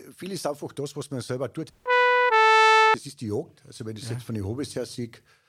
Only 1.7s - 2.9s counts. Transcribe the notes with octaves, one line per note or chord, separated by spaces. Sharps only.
B4
A4